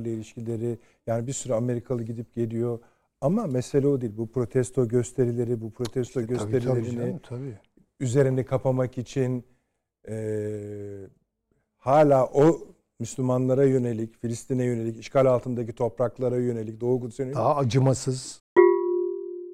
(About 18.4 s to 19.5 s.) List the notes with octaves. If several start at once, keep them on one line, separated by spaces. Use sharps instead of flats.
F4 G4